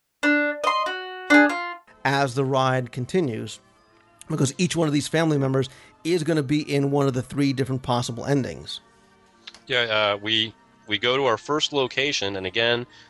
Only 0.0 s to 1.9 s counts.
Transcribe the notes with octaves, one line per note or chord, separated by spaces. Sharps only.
D4
D#5 C6
F#4
D4 G#4
F4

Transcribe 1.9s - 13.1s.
as the ride continues, because each one of these family members is going to be in one of the three different possible endings. Yeah, uh, we we go to our first location, and again,